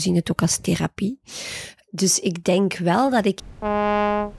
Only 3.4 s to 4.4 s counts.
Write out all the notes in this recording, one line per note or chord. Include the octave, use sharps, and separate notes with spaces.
G#3